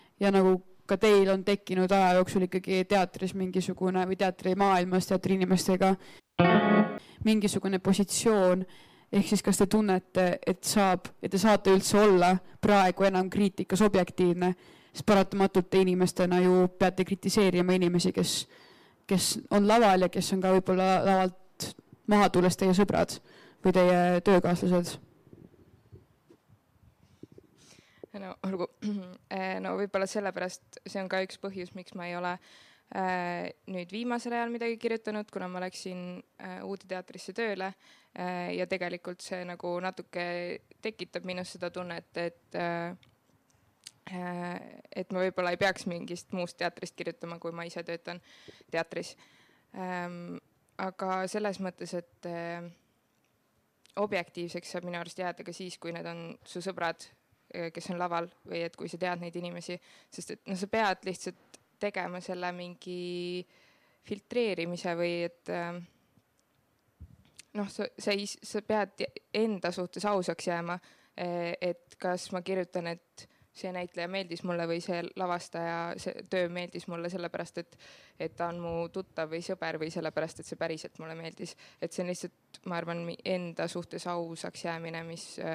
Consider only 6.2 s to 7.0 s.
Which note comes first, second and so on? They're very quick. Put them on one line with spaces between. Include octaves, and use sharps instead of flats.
F3 F#4 A3 G#3 C#4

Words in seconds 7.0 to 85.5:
mingisugune positsioon. ehk siis, kas te tunnete, et saab, et te saate üldse olla praegu enam kriitikas objektiivne, sest paratamatult te inimestena ju peate kritiseerima inimesi, kes, kes on laval ja kes on ka võib-olla lavalt maha tulles teie sõbrad või teie töökaaslased? No olgu, eh, no võib-olla sellepärast, see on ka üks põhjus, miks ma ei ole äh, nüüd viimasel ajal midagi kirjutanud, kuna ma läksin äh, uude teatrisse tööle äh, ja tegelikult see nagu natuke tekitab minus seda tunnet, et et ma võib-olla ei peaks mingist muust teatrist kirjutama, kui ma ise töötan teatris. Ähm, aga selles mõttes, et objektiivseks saab minu arust jääda ka siis, kui need on su sõbrad, kes on laval või et kui sa tead neid inimesi, sest et noh, sa pead lihtsalt tegema selle mingi filtreerimise või et äh, noh, sa, sa ei, sa pead enda suhtes ausaks jääma. et kas ma kirjutan, et see näitleja meeldis mulle või see lavastaja, see töö meeldis mulle sellepärast, et, et ta on mu tuttav või sõber või sellepärast, et see päriselt mulle meeldis. et see on lihtsalt, ma arvan, enda suhtes ausaks jäämine, mis